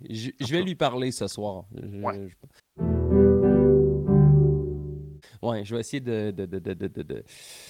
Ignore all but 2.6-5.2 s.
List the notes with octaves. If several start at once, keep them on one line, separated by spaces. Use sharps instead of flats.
E2 B2 E3 A3
G3 B3
D2 G3 B3
D2 D3 G3